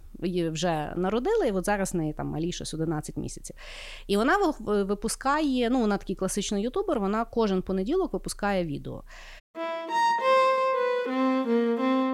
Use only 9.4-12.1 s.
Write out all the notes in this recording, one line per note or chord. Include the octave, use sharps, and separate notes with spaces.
E4
A#5
C5
B4
C4
A#3
C4